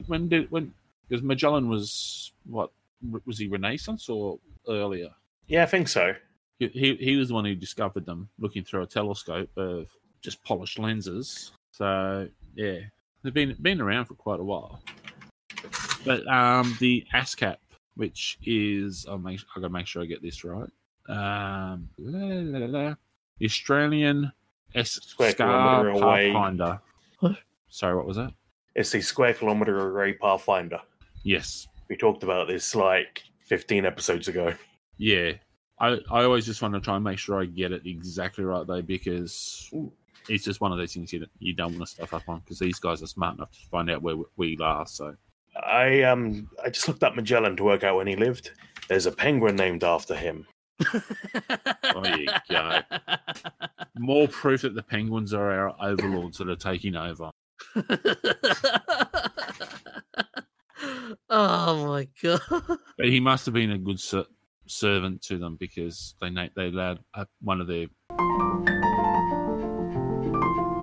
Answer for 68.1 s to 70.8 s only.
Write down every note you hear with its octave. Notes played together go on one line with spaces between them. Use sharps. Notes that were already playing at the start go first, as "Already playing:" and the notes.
Already playing: F4
F3 C6
A#5
G2
D6
F3
G2 A6
A3 A#5
A#5
F4
A5
F3 A#5
D4
A3
F4
F3
C3
A3
E3
D6
F3 C6
F4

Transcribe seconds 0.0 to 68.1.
when did when because Magellan was what was he Renaissance or earlier? Yeah, I think so. He, he he was the one who discovered them, looking through a telescope of just polished lenses. So yeah, they've been been around for quite a while. But um, the ASKAP, which is I'll make I got to make sure I get this right. Um, la, la, la, la, the Australian S Square Scar kilometre away. Pathfinder. What? Sorry, what was that? It's the Square Kilometre Array Pathfinder. Yes, We talked about this like 15 episodes ago. Yeah. I, I always just want to try and make sure I get it exactly right though, because Ooh. it's just one of those things you don't, you don't want to stuff up on because these guys are smart enough to find out where we- we are. So I um I just looked up Magellan to work out when he lived. There's a penguin named after him. there you go. more proof that the penguins are our overlords that are taking over. oh my god! But he must have been a good ser- servant to them because they na- they allowed uh, one of their